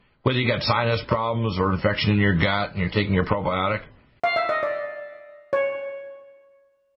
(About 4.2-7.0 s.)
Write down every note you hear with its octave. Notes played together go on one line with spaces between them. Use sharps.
F5
E5
D#5
D5
C#5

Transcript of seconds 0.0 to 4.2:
Whether you got sinus problems or infection in your gut and you're taking your probiotic,